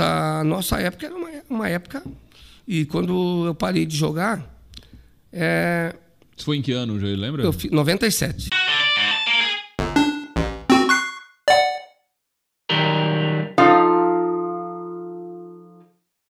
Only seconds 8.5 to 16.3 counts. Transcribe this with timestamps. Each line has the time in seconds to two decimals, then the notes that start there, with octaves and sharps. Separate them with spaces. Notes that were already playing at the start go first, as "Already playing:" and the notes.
8.52 F#4
8.68 D3
8.80 D5
8.96 G#2
9.11 A5
9.27 A#3
9.41 G#4
9.79 G1
9.96 D4
10.36 A1
10.70 C4 F#4
10.89 C#6 F#6 C7
11.48 D5 F#5
12.70 D#3 F#3 G3 A#4
13.58 F3 D#4 F4 A4 F5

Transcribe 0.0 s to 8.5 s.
a nossa época era uma, uma época. E quando eu parei de jogar, é, Isso foi em que ano, Jair? Lembra? eu fiz 97.